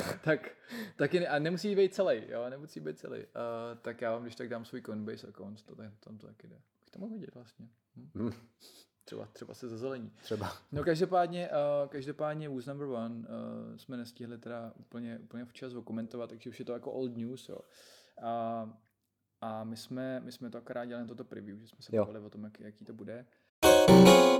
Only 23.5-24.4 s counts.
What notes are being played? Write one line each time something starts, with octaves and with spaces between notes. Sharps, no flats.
D#4 F#4 C5 C#5
C2 F#3 G3
B3 C4 F4 G#4 C#5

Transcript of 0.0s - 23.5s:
tak, taky ne, a nemusí být celý, jo, nemusí být celý. Uh, tak já vám když tak dám svůj Coinbase account, to, tam, tam to taky jde. To mohl vidět vlastně. Hm? Hm, Třeba, třeba se zazelení. třeba. No každopádně, uh, každopádně Who's Number One uh, jsme nestihli teda úplně, úplně včas komentovat, takže už je to jako old news, jo. A, a my jsme, my jsme to akorát dělali na toto preview, že jsme se bavili o tom, jak, jaký to bude.